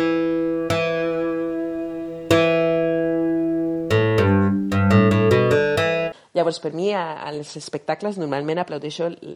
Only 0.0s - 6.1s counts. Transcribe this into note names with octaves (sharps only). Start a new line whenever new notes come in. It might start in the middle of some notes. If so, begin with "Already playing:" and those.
Already playing: E3
E3
E3
A2
G2
G2
A2
A2
B2
D3
E3